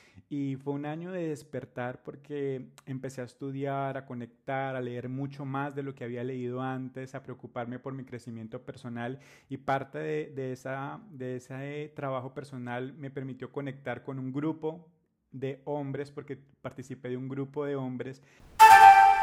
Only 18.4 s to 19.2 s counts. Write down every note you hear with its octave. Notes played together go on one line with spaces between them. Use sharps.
A5
G5
G5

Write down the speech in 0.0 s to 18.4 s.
y fue un año de despertar porque empecé a estudiar, a conectar, a leer mucho más de lo que había leído antes, a preocuparme por mi crecimiento personal y parte de, esa, de ese trabajo personal me permitió conectar con un grupo de hombres, porque participé de un grupo de hombres